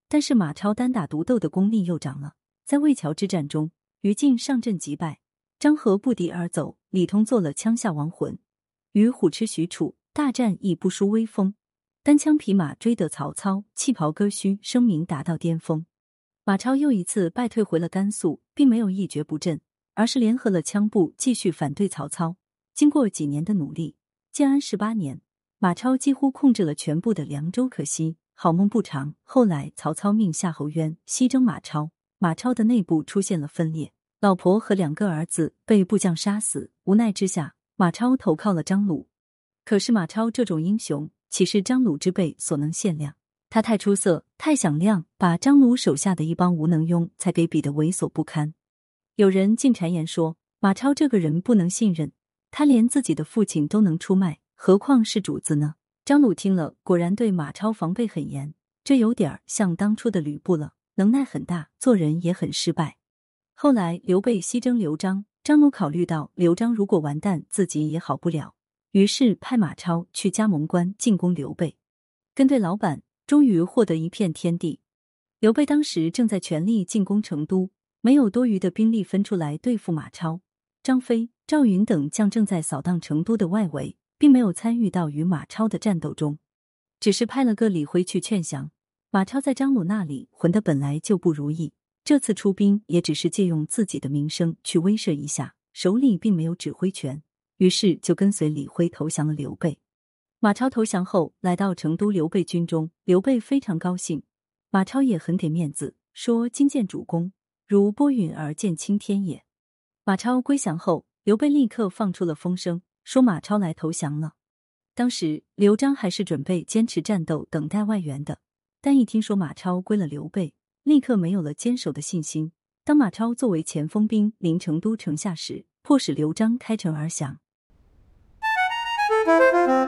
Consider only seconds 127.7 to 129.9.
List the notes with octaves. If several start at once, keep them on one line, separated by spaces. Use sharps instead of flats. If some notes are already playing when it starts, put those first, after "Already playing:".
A5
F#5
A#5
A#5
G#5
A4
E4
C5
F4
C4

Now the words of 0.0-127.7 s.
但是马超单打独斗的功力又长了，在魏桥之战中，于禁上阵击败张合，不敌而走；李通做了枪下亡魂，与虎痴许褚大战亦不输威风，单枪匹马追得曹操，弃袍割须，声名达到巅峰。马超又一次败退回了甘肃，并没有一蹶不振，而是联合了羌部继续反对曹操。经过几年的努力，建安十八年，马超几乎控制了全部的凉州。可惜。好梦不长。后来，曹操命夏侯渊西征马超，马超的内部出现了分裂，老婆和两个儿子被部将杀死。无奈之下，马超投靠了张鲁。可是，马超这种英雄，岂是张鲁之辈所能限量？他太出色，太响亮，把张鲁手下的一帮无能庸才给比得猥琐不堪。有人竟谗言说，马超这个人不能信任，他连自己的父亲都能出卖，何况是主子呢？张鲁听了，果然对马超防备很严，这有点像当初的吕布了，能耐很大，做人也很失败。后来刘备西征刘璋，张鲁考虑到刘璋如果完蛋，自己也好不了，于是派马超去加盟关进攻刘备，跟对老板，终于获得一片天地。刘备当时正在全力进攻成都，没有多余的兵力分出来对付马超。张飞、赵云等将正在扫荡成都的外围。并没有参与到与马超的战斗中，只是派了个李辉去劝降。马超在张鲁那里混的本来就不如意，这次出兵也只是借用自己的名声去威慑一下，手里并没有指挥权，于是就跟随李辉投降了刘备。马超投降后，来到成都刘备军中，刘备非常高兴，马超也很给面子，说：“今见主公，如拨云而见青天也。”马超归降后，刘备立刻放出了风声。说马超来投降了，当时刘璋还是准备坚持战斗，等待外援的。但一听说马超归了刘备，立刻没有了坚守的信心。当马超作为前锋兵临成都城下时，迫使刘璋开城而降。